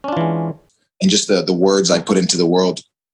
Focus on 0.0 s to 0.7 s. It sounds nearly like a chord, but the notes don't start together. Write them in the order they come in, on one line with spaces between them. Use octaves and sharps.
C#4 D4 F4 E3 G#3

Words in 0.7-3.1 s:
and just the the words i put into the world.